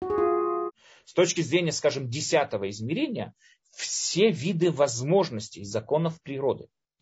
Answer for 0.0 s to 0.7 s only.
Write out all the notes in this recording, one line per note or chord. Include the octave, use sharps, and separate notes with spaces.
F#4
G#4
F4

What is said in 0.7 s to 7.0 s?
с точки зрения, скажем, десятого измерения, все виды возможностей законов природы,